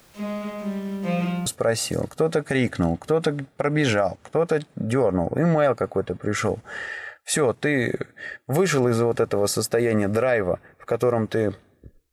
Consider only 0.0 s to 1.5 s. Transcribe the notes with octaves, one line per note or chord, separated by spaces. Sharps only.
G#3
G3
F3